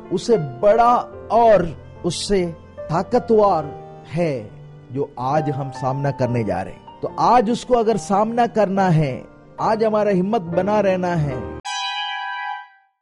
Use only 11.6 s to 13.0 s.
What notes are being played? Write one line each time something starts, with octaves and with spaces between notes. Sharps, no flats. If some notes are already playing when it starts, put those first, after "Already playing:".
G5 G#5 B5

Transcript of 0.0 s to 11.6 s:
उसे बड़ा और उससे ताकतवर है जो आज हम सामना करने जा रहे हैं। तो आज उसको अगर सामना करना है, आज हमारा हिम्मत बना रहना है,